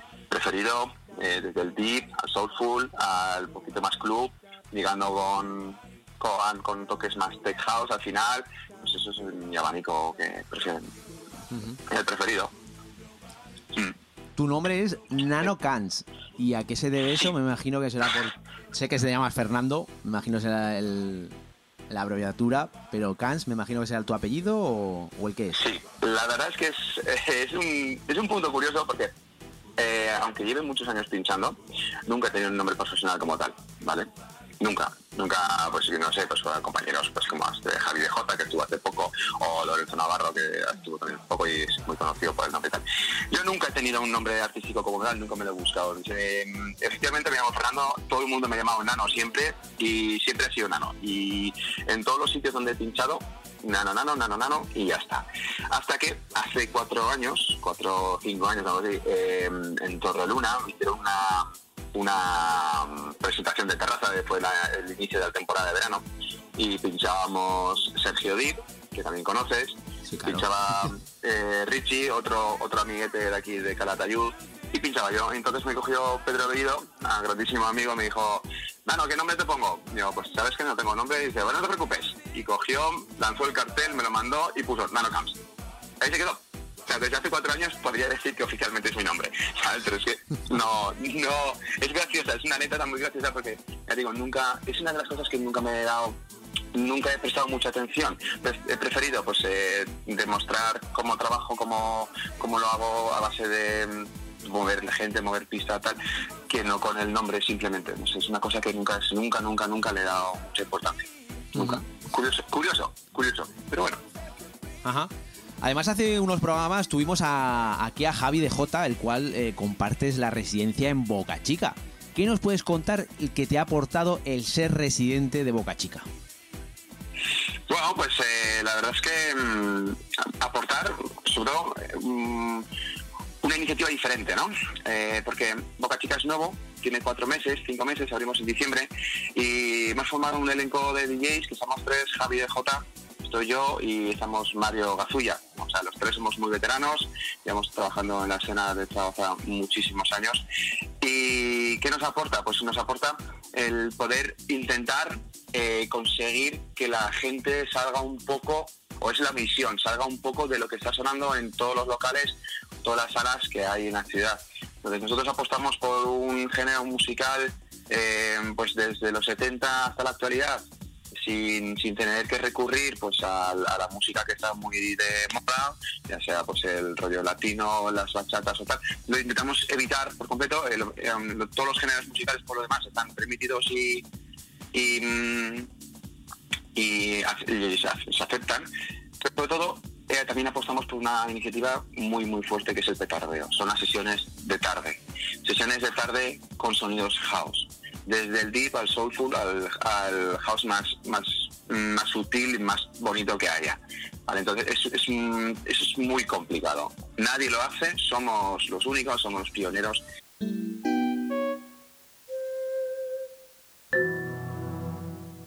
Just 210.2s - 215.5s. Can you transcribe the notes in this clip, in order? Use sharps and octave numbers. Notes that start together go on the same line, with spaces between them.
G3 A3 E4
B3 D#4 F#4 G5
C#5
C5
F#2 B2 E3 F#4 C5 A6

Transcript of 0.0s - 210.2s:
preferido, eh, desde el deep al soulful, al poquito más club, llegando con, con, con toques más tech house al final, pues eso es mi abanico que prefiero, el preferido. Mm. Tu nombre es Nano Cans. ¿Y a qué se debe eso? Me imagino que será por. Sé que se llama Fernando, me imagino será el, la abreviatura, pero Cans, me imagino que será tu apellido o, o el que es. Sí, la verdad es que es, es, un, es un punto curioso porque eh, aunque lleve muchos años pinchando, nunca he tenido un nombre profesional como tal, ¿vale? Nunca, nunca, pues no sé, pues compañeros pues como este Javi de Jota que estuvo hace poco, o Lorenzo Navarro que estuvo también hace poco y es muy conocido por el nombre tal. Yo nunca he tenido un nombre artístico como tal, nunca me lo he buscado. Eh, efectivamente me llamo Fernando, todo el mundo me ha llamado Nano siempre y siempre ha sido Nano. Y en todos los sitios donde he pinchado, Nano, Nano, Nano, Nano y ya está. Hasta que hace cuatro años, cuatro o cinco años, algo así, eh, en Torreluna hicieron una una mm, presentación de terraza después de la- el inicio de la temporada de verano y pinchábamos Sergio Dip, que también conoces, Sí, claro. pinchaba eh, Richie, otro otro amiguete de aquí de Calatayud, y pinchaba yo. Entonces me cogió Pedro Bellido, un grandísimo amigo, me dijo, Nano, ¿qué nombre te pongo? Y yo, pues sabes que no tengo nombre, y dice, bueno, no te preocupes. Y cogió, lanzó el cartel, me lo mandó y puso Nano Camps. Ahí se quedó. Sea, desde hace cuatro años podría decir que oficialmente es mi nombre, ¿sabes? Pero es que no, no, es graciosa, es una anécdota muy graciosa porque, ya digo, nunca, es una de las cosas que nunca me he dado, nunca he prestado mucha atención. He preferido, pues, eh, demostrar cómo trabajo, cómo, cómo lo hago a base de mm, mover la gente, mover pista, tal, que no con el nombre simplemente. No sé, es una cosa que nunca, nunca, nunca, nunca le he dado mucha importancia. Nunca. Curioso, curioso, curioso. Pero bueno, Ajá. Además, hace unos programas tuvimos a, aquí a Javi de Jota, el cual eh, compartes la residencia en Boca Chica. ¿Qué nos puedes contar que te ha aportado el ser residente de Boca Chica? Bueno, pues eh, la verdad es que mm, aportar, sobre todo, mm, una iniciativa diferente, ¿no? Eh, porque Boca Chica es nuevo, tiene cuatro meses, cinco meses, abrimos en diciembre, y hemos formado un elenco de DJs, que somos tres, Javi de J, estoy yo y estamos Mario Gazulla. O sea, los tres somos muy veteranos, llevamos trabajando en la escena de hace muchísimos años. ¿Y qué nos aporta? Pues nos aporta el poder intentar eh, conseguir que la gente salga un poco, o es la misión, salga un poco de lo que está sonando en todos los locales, todas las salas que hay en la ciudad. Entonces nosotros apostamos por un género musical eh, pues desde los 70 hasta la actualidad, sin, sin tener que recurrir pues a, a la música que está muy de moda, ya sea pues el rollo latino, las bachatas o tal. Lo intentamos evitar por completo. em, todos los géneros musicales por lo demás están permitidos y, y, mm, se aceptan. Pero sobre todo eh, también apostamos por una iniciativa muy muy fuerte que es el petardeo. Son las sesiones de tarde. Sesiones de tarde con sonidos house. Desde el deep al soulful al, al house más, más, más sutil y más bonito que haya. Vale, entonces es, es, eso es muy complicado. Nadie lo hace, somos los únicos, somos los pioneros